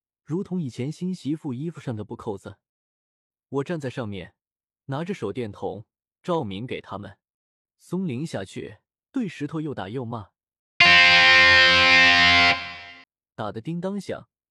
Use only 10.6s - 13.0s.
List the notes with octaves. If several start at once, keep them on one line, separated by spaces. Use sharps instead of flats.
C4 F4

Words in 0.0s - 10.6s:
如同以前新媳妇衣服上的布扣子。我站在上面，拿着手电筒照明给他们。松林下去，对石头又打又骂，